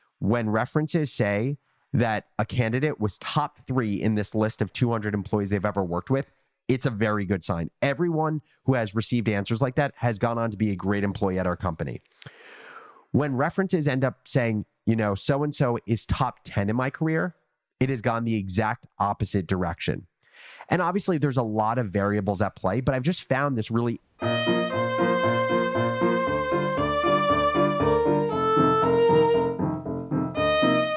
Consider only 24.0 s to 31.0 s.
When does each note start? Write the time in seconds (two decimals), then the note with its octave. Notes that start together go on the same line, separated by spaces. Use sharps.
24.22 A#2 D#5
24.46 F3 A#3 F4
24.73 A#2 C5
24.98 F3 A#3 F4
25.23 A#2
25.49 F3 A#3 F4
25.74 A#2 C5
26.01 F3 A#3 F4
26.27 D2
26.51 D3 G3 D4 F4
26.77 D2 D5
27.03 D3 G3 D4 F4
27.29 D2
27.54 D3 G3 D4 F4
27.80 D2 A#4
28.05 D3 G3 D4 F4
28.31 F1 A4
28.56 F2 C3 D#3
28.82 F1 A#4
29.09 F2 C3 D#3
29.34 F1
29.59 F2 C3 D#3
29.85 F1
30.11 F2 C3 D#3
30.36 D2 D#5
30.62 C3 F3 A#3 D#4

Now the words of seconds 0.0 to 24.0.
when references say that a candidate was top three in this list of 200 employees they've ever worked with, it's a very good sign. Everyone who has received answers like that has gone on to be a great employee at our company. When references end up saying, you know, so and so is top 10 in my career, it has gone the exact opposite direction. And obviously, there's a lot of variables at play, but I've just found this really